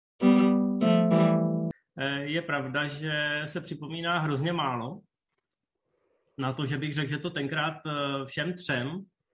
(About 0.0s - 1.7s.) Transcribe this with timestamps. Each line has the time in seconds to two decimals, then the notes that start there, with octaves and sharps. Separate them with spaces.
0.21 G3 B3
0.81 F3 A3
1.11 E3 G3